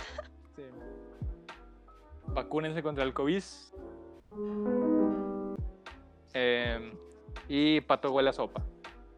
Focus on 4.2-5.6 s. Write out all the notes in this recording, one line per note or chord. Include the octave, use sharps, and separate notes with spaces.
G#3
G#3
B3
D#4
G3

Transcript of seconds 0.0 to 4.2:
Sí. Vacúnense contra el COVID.